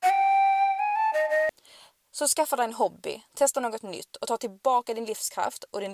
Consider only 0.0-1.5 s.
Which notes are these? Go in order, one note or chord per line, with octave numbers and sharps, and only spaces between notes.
F#5
G5
G#5
A5
D#5
D#5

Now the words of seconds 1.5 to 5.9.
Så skaffa dig en hobby, testa något nytt och ta tillbaka din livskraft och din